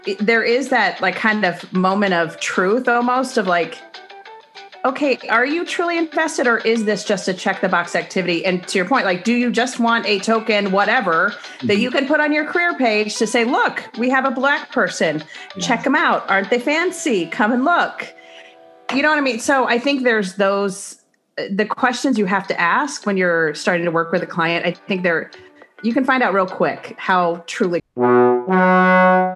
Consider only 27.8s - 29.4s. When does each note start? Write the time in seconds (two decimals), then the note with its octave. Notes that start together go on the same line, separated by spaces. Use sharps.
27.98 B2
28.48 F#3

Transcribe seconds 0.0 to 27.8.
there is that like kind of moment of truth almost of like, okay, are you truly invested or is this just a check the box activity? And to your point, like, do you just want a token, whatever, mm-hmm. that you can put on your career page to say, look, we have a black person, yeah. check them out. Aren't they fancy? Come and look. You know what I mean? So I think there's those the questions you have to ask when you're starting to work with a client. I think they're you can find out real quick how truly